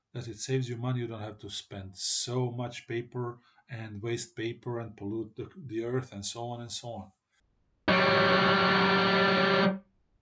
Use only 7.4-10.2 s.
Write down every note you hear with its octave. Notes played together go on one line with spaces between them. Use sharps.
F#3 G3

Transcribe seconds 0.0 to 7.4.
that it saves you money. You don't have to spend so much paper and waste paper and pollute the, the earth and so on and so on.